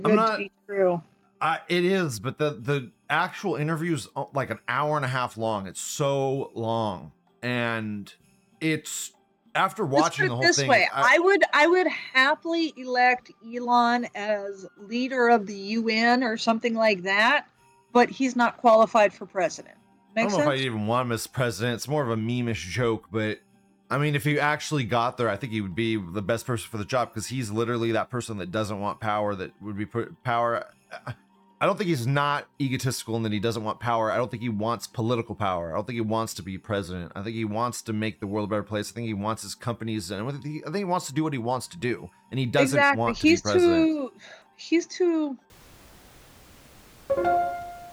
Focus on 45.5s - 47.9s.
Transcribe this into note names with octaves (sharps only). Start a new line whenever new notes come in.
C#5
F4
F5